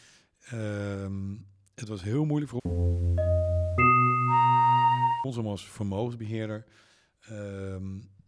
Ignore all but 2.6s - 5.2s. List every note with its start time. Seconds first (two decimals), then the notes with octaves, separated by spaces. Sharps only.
2.65 F2
3.18 D#5
3.78 B2 D#6 C7 E7
4.29 A#5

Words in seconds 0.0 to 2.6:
um, het was heel moeilijk voor